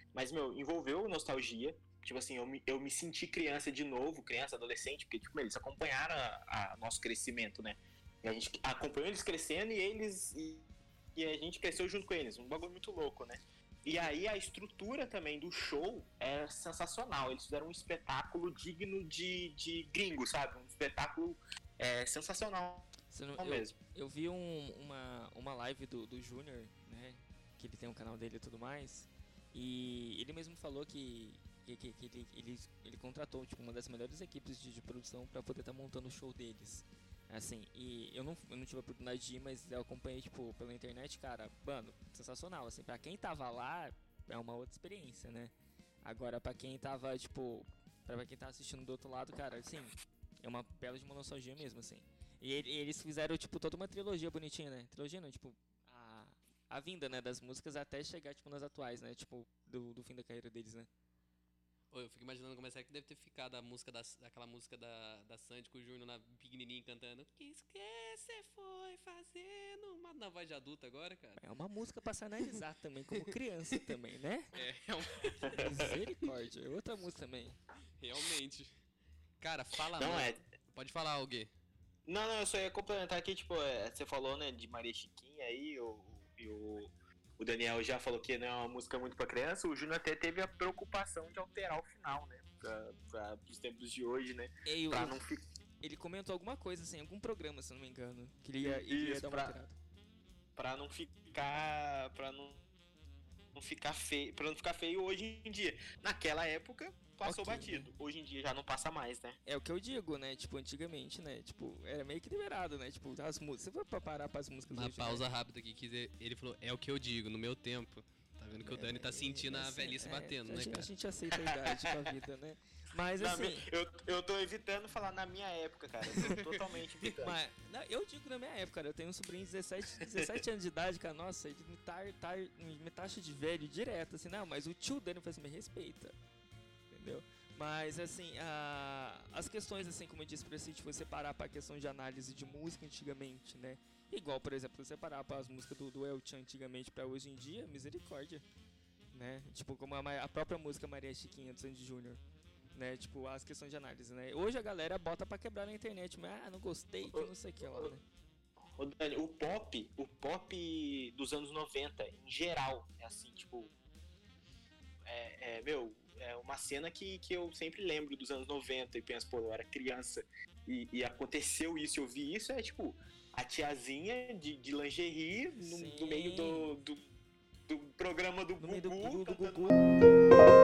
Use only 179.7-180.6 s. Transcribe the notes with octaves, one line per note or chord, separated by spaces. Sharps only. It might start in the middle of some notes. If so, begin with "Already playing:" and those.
Already playing: C3 F3 C4 D#5
A#4
C5
D#5
C5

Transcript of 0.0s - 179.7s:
Mas, meu, envolveu nostalgia. Tipo assim, eu me, eu me senti criança de novo, criança, adolescente, porque, tipo, eles acompanharam a, a nosso crescimento, né? E a gente acompanhou eles crescendo e eles. E, e a gente cresceu junto com eles. Um bagulho muito louco, né? E aí a estrutura também do show é sensacional. Eles fizeram um espetáculo digno de, de gringo, sabe? Um espetáculo é, sensacional não- eu, mesmo. eu vi um- uma, uma live do, do Júnior, né? Que ele tem um canal dele e tudo mais. E ele mesmo falou que, que, que- que ele, ele, ele contratou tipo, uma das melhores equipes de, de produção para poder estar montando o show deles. Assim, e eu não, eu não tive a oportunidade de ir, mas eu acompanhei, tipo, pela internet, cara, mano, sensacional, assim, pra quem tava lá, é uma outra experiência, né? Agora, pra quem tava, tipo, pra quem tá assistindo do outro lado, cara, assim, é uma bela de uma mesmo, assim. E ele- eles fizeram, tipo, toda uma trilogia bonitinha, né? Trilogia não, tipo, a, a vinda, né, das músicas até chegar, tipo, nas atuais, né? Tipo, do, do fim da carreira deles, né? Eu fico imaginando como é que deve ter ficado a música da, aquela música da, da Sandy com o Júnior na pequenininha cantando. Que esquece foi fazendo uma na voz de adulto agora, cara. É uma música pra se analisar também, como criança também, né? É, realmente. Misericórdia. É outra música também. realmente. Cara, fala Não, é. Pode falar, alguém. Não, não, eu só ia complementar aqui, tipo, é, você falou, né, de Maria Chiquinha aí, o, e o, o Daniel já falou que não é uma música muito pra criança, o Júnior até teve a preocupação de alterar o final, né, pra, pros tempos de hoje, né, E o- pra não ficar... ele comentou alguma coisa assim, algum programa, se eu não me engano. Que ele ia, ele ia Isso, dar uma pra- alterada. Pra não ficar... pra não, não ficar feio, pra não ficar feio hoje em dia. Naquela época, passou Ok. batido, hoje em dia já não passa mais, né. É o que eu digo, né? Tipo, antigamente, né? Tipo, era meio que liberado, né? Tipo, as músicas. Você foi pra parar pras músicas Uma pausa rápida aqui, que ele falou, é o que eu digo, no meu tempo. Tá vendo que o Dani tá sentindo a assim, velhice é, batendo, a né, gente, cara? A gente aceita a idade com a vida, né? Mas Na assim. mi- eu, eu tô evitando falar na minha época, cara, eu tô totalmente evitando. Mas, não, eu digo na minha época, cara, eu tenho um sobrinho de 17, 17 anos de idade, cara, nossa, ele me, tar, tar, me taxa de velho direto, assim, não, mas o tio Dani faz me respeita, entendeu? Mas, assim, a, as questões, assim, como eu disse pra você, tipo, você parar pra questão de análise de música antigamente, né? Igual, por exemplo, você parar para as músicas do, do El Chan antigamente pra hoje em dia, misericórdia, né? Tipo, como a, a própria música Maria Chiquinha do Sandy Júnior. Né, tipo, as questões de análise, né? Hoje a galera bota pra quebrar na internet, mas ah, não gostei, que não sei o que lá, né? Ô, Dani, o pop, o pop dos anos 90, em geral, é assim, tipo. É, é, meu, é uma cena que, que eu sempre lembro dos anos 90 e penso, pô, eu era criança e, e aconteceu isso, eu vi isso, é tipo, a tiazinha de, de lingerie no, no meio do, do, do programa do No meio do Gugu, Gugu, do cantando Gugu.